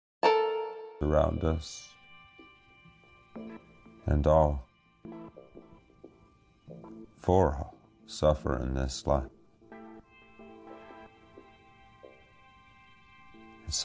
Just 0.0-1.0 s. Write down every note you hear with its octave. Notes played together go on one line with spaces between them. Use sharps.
A4 A#4 A5